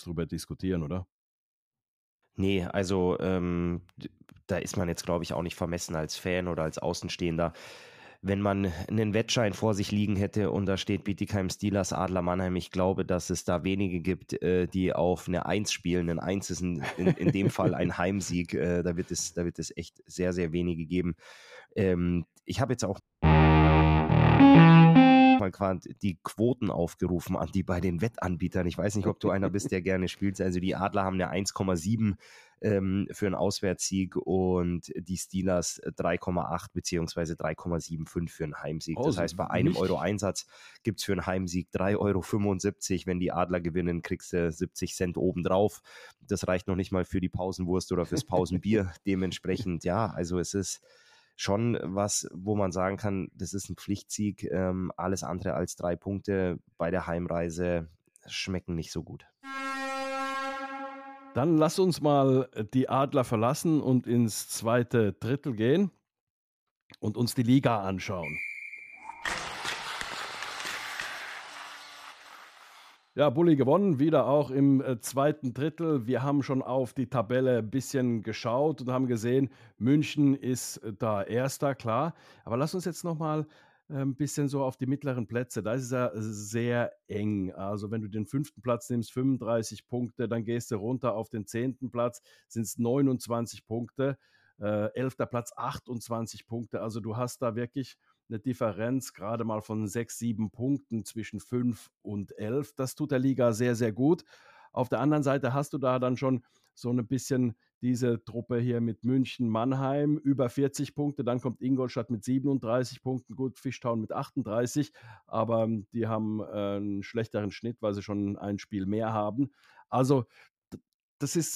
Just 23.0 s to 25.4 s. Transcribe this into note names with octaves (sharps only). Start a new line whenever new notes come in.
D#2
D#1
C#4
E3
C4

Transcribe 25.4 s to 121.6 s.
mal gerade die Quoten aufgerufen an die bei den Wettanbietern. Ich weiß nicht, ob du einer bist, der gerne spielt. Also die Adler haben eine 1,7 ähm, für einen Auswärtssieg und die Steelers 3,8 beziehungsweise 3,75 für einen Heimsieg. Das heißt, bei einem Euro Einsatz gibt's für einen Heimsieg 3,75 Euro. Wenn die Adler gewinnen, kriegst du 70 Cent obendrauf. Das reicht noch nicht mal für die Pausenwurst oder fürs Pausenbier. Dementsprechend, ja, also es ist schon was, wo man sagen kann, das ist ein Pflichtsieg. Ähm, alles andere als drei Punkte bei der Heimreise schmecken nicht so gut. Dann lass uns mal die Adler verlassen und ins zweite Drittel gehen und uns die Liga anschauen. Ja, Bulli gewonnen, wieder auch im äh, zweiten Drittel. Wir haben schon auf die Tabelle ein bisschen geschaut und haben gesehen, München ist äh, da erster, klar. Aber lass uns jetzt nochmal äh, ein bisschen so auf die mittleren Plätze. Da ist es ja sehr eng. Also wenn du den fünften Platz nimmst, 35 Punkte, dann gehst du runter auf den zehnten Platz, sind es 29 Punkte. Äh, elfter Platz 28 Punkte. Also du hast da wirklich eine Differenz gerade mal von sechs, sieben Punkten zwischen fünf und elf. Das tut der Liga sehr, sehr gut. Auf der anderen Seite hast du da dann schon so ein bisschen diese Truppe hier mit München, Mannheim über 40 Punkte. Dann kommt Ingolstadt mit 37 Punkten, gut, Fischtown mit 38, aber die haben äh, einen schlechteren Schnitt, weil sie schon ein Spiel mehr haben. Also das ist